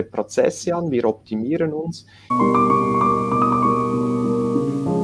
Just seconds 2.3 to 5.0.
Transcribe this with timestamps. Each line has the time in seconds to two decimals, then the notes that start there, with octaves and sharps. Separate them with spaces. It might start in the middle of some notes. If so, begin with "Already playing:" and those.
Already playing: B2 C#6
2.39 G3 A#3 C6
2.55 D6
2.70 B2 C#6
2.94 C#6
3.01 G3 A#3 D6
3.32 B2 D6
3.42 D#6
3.52 D6
3.62 G3 A#3 C#6
3.93 B2
4.24 G3 A#3
4.55 C#3
4.86 F3 G#3 C#4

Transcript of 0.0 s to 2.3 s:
Prozesse an, wir optimieren uns,